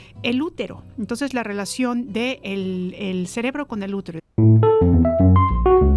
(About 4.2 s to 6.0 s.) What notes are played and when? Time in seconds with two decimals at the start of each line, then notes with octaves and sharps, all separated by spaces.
4.38 A2
4.63 A4
4.81 F2
4.93 E2
5.05 E5
5.20 F#2
5.36 C6
5.51 A#1
5.66 F#4
5.81 C#2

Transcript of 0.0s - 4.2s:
el útero. Entonces la relación del de el cerebro con el útero.